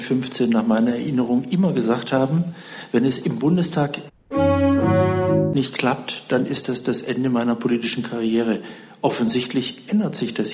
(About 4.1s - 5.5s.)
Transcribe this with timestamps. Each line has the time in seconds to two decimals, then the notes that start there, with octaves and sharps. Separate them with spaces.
4.34 F#2 E3 C4 C#4 D#4
4.80 G#2 D#3 F#3 A3 C4 E4
5.28 D#3 G#3 C#4 E4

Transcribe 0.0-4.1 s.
15 nach meiner Erinnerung immer gesagt haben, wenn es im Bundestag